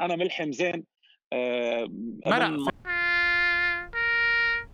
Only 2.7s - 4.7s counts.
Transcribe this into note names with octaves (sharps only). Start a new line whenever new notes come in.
F4
A#4